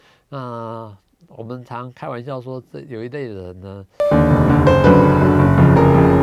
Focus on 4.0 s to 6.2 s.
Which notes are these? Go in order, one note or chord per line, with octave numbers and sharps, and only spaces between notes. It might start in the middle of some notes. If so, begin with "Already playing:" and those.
Already playing: D5
D#2 D3
F1
D#2 D3
F#1 C5
F#2 D3 B4
F#1
F#2 D3
F#1
F2 C#3
F#1 A#4
F2 C#3